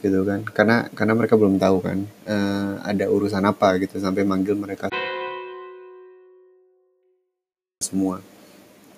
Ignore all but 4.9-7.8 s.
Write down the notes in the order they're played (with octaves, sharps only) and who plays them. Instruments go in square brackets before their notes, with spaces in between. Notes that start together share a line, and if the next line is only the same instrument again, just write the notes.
[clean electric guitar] F#4 B4 C5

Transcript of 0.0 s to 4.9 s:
gitu kan. Karena karena mereka belum tahu kan uh, ada urusan apa gitu sampai manggil mereka